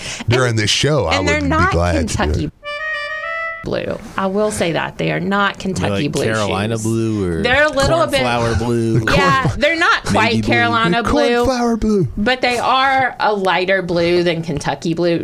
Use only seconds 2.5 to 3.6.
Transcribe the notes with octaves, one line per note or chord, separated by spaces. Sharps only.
D5
D#5
D5
D#5
E5